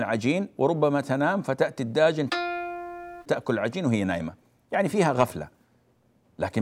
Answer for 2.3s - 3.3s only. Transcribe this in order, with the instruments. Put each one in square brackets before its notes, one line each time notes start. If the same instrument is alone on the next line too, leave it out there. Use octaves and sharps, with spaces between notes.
[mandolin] F4